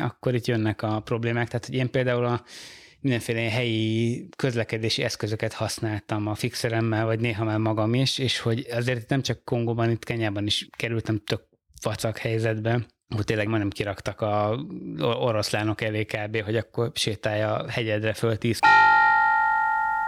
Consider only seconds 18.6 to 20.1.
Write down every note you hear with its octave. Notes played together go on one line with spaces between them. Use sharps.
G#5 A5 F6 A#6